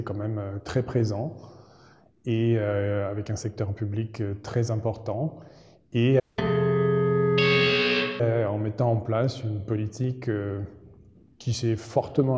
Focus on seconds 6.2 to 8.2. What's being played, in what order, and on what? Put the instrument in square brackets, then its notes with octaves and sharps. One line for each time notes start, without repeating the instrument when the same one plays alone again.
[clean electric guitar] F2 C3 A3 [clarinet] G#4
[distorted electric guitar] B1 C#5